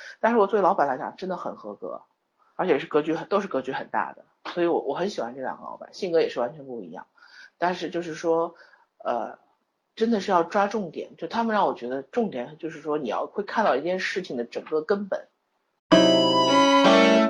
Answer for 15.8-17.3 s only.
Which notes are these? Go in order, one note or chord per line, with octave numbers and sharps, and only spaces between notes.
C3 F#3 D#4 E4 B5
C#4
G3 A3 E4 G4 A#4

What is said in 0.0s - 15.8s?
但是我作为老板来讲，真的很合格，而且是格局很都是格局很大的，所以我我很喜欢这两个老板，性格也是完全不一样，但是就是说，呃，真的是要抓重点，就他们让我觉得重点就是说你要会看到一件事情的整个根本，